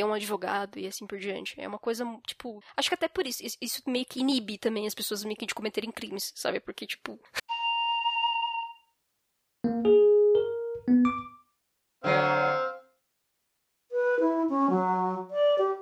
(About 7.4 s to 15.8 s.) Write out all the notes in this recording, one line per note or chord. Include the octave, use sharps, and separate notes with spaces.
A#5
A#3
G#4
A#4
B3
D6
D3 F#3 C4 F5
B4
E4
C#4
F#3
D5
G4